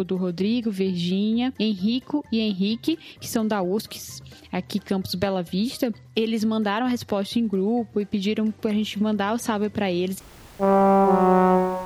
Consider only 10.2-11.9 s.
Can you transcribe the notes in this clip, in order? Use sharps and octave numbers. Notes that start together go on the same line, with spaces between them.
G3
F#3